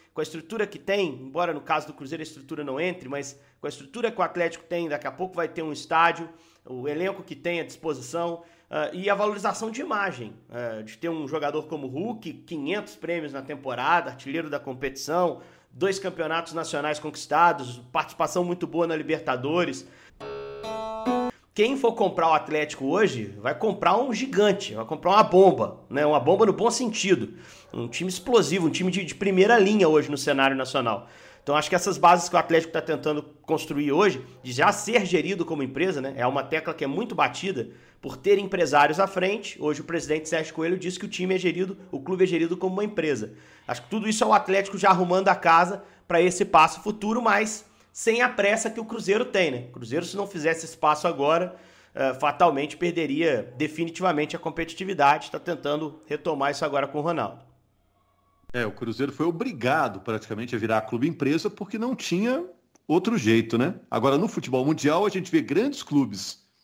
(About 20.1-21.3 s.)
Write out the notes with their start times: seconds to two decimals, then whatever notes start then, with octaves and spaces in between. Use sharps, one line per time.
20.21 C#2
20.64 A3
21.06 A3 B3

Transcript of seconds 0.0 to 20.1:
com a estrutura que tem, embora no caso do Cruzeiro a estrutura não entre, mas com a estrutura que o Atlético tem, daqui a pouco vai ter um estádio, o elenco que tem à disposição uh, e a valorização de imagem, uh, de ter um jogador como Hulk, 500 prêmios na temporada, artilheiro da competição, dois campeonatos nacionais conquistados, participação muito boa na Libertadores.